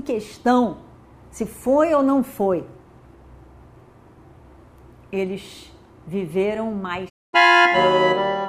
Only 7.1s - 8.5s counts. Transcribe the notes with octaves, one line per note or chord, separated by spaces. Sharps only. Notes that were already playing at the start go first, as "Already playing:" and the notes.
F4 F5 G#5 B5 F6
D#2 F#3 B5
G3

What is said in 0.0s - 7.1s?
questão se foi ou não foi. Eles viveram mais